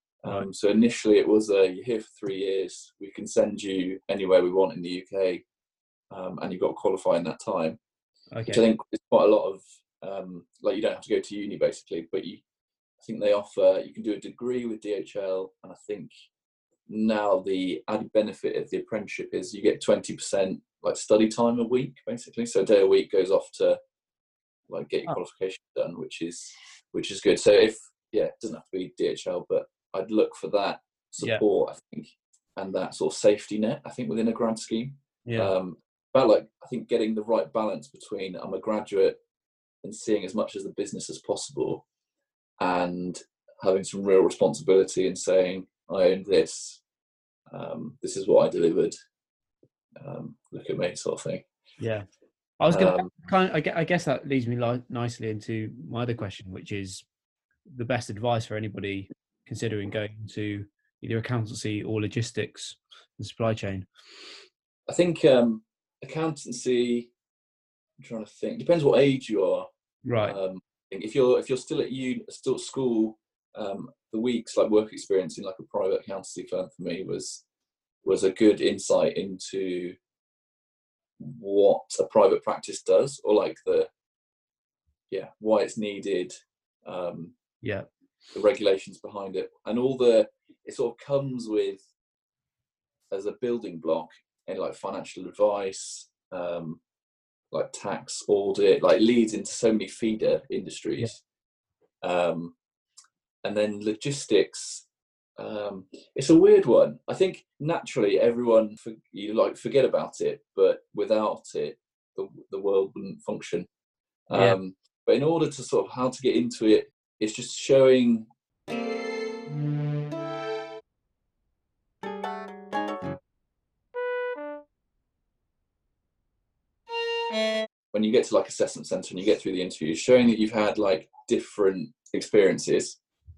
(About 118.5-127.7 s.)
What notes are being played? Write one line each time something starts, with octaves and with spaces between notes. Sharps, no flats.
G3 A#3 C4 A4 C7
D3
E4 A4 G5
G3 G#4 A4
A3 F#5 A5
F#3
G#3 D#4 C#5 G#5
F#4 A4 C#5
F#2 C#3 E3
B4
D4
A#4 A#5
A3 E5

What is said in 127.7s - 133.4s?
when you get to like assessment center and you get through the interview, showing that you've had like different experiences.